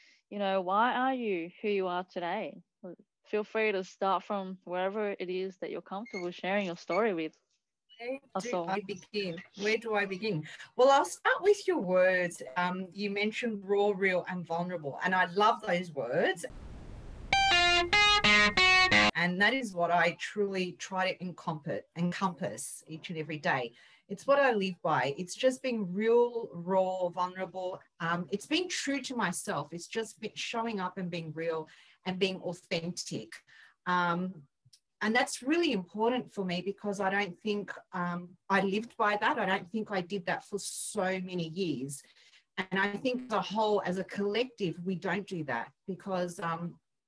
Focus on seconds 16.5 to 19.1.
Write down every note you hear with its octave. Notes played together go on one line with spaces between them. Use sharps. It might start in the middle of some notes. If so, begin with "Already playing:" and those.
G5
F4
G#4
G#3
F#4
G#2